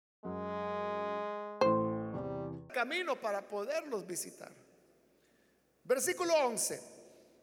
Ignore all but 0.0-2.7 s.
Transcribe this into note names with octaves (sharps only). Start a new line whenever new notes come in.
F#2 G#3
A1 A2 C5
E2 C3 E3 G3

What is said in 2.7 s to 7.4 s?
camino para poderlos visitar. Versículo 11.